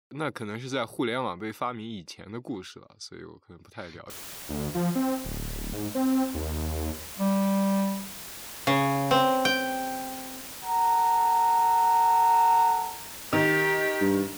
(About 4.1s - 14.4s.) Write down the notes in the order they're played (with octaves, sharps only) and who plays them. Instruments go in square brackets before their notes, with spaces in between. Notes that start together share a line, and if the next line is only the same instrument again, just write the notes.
[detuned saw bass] D2
F3
C4
D1
G#2
C4
D#2
[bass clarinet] G3
[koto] C#3
C4
G5
[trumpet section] A4 F#5 A#5
[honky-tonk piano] D#3 [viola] G4
[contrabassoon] G2